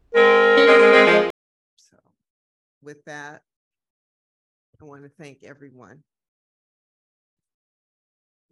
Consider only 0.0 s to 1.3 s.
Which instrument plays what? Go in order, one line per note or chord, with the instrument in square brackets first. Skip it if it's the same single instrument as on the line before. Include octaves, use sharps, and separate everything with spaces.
[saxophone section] G#3 C4 [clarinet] A#4
[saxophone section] C#4
G#3 C4
G#3 C4
G#3 C4
F3 G#3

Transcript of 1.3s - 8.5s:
So with that, I want to thank everyone.